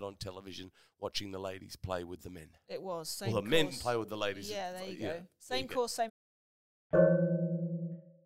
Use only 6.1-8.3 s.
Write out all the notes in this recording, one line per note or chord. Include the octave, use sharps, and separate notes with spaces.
E3 F3 C5 C#5 D#5